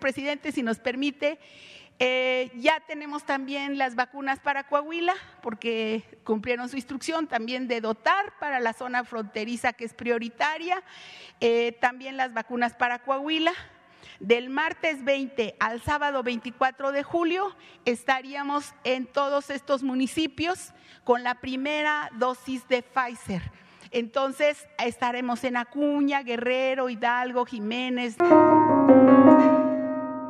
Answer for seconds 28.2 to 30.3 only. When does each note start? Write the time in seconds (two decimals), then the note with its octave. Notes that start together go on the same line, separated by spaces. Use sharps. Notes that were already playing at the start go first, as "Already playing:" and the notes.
Already playing: F4
28.30 D#4
28.51 D#4
28.69 C#4
28.89 C4
29.08 C#4
29.27 D#4